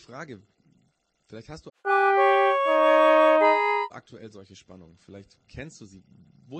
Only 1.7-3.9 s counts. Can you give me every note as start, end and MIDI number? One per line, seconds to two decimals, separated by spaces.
1.87 2.51 67
1.87 2.09 80
1.87 2.09 86
1.87 2.09 90
2.16 3.35 73
2.16 3.35 85
2.68 3.53 63
3.41 3.84 68
3.41 3.84 82
3.41 3.84 83